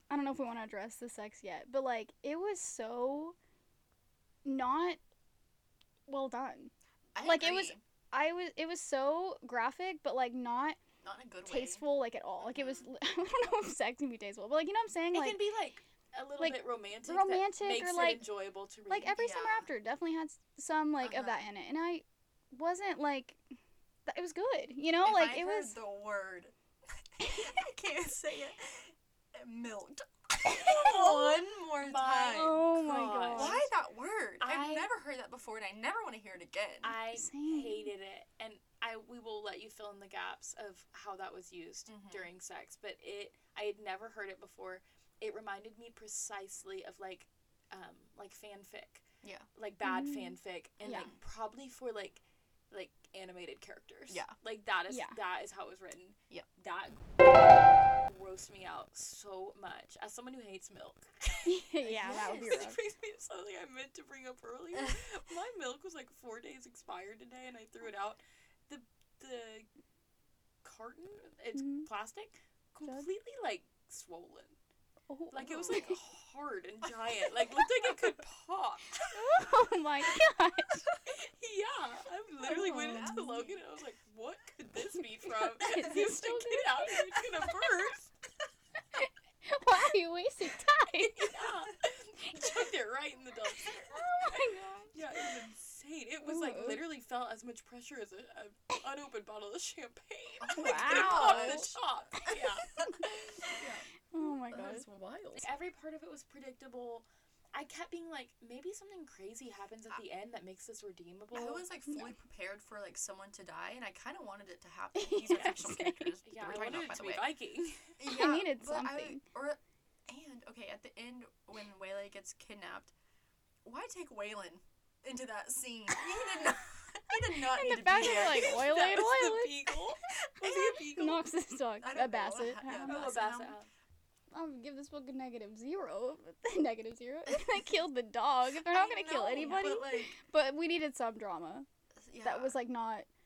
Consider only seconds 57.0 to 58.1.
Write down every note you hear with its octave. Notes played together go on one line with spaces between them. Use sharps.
C5
G5
E5
F#5
G5